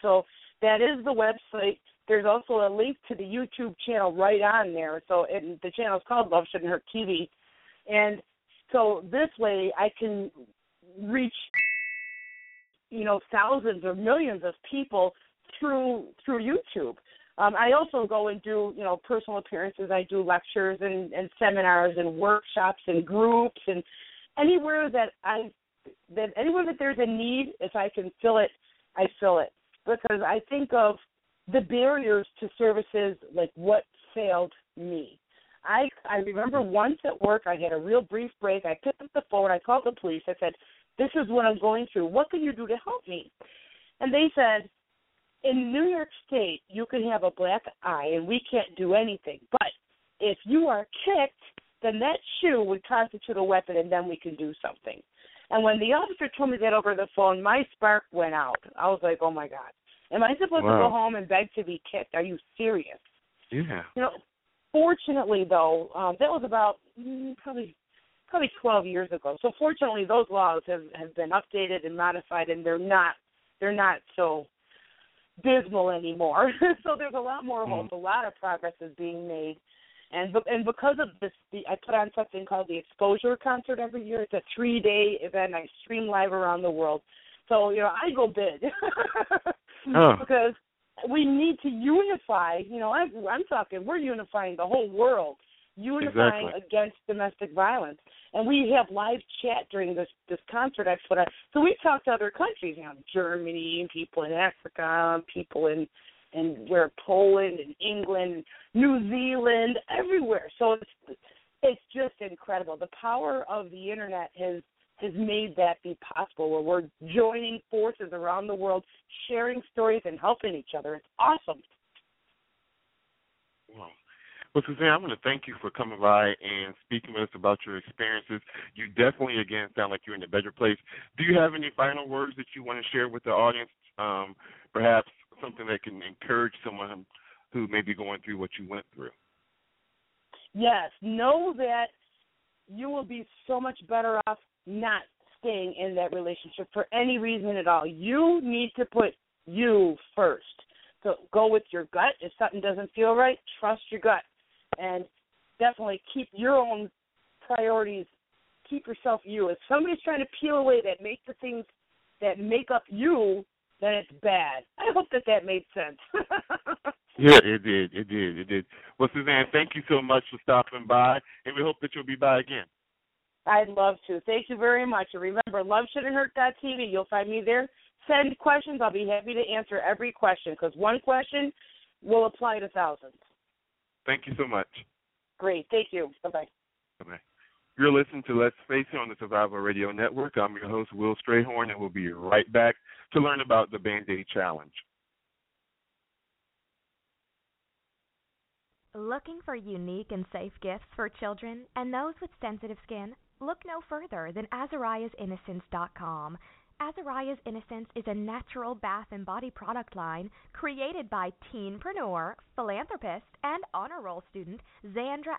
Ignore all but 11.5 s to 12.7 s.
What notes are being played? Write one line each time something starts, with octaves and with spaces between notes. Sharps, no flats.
B6 C#7 E7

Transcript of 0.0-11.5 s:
So that is the website. There's also a link to the YouTube channel right on there. So it, the channel is called Love Shouldn't Hurt TV, and so this way I can reach,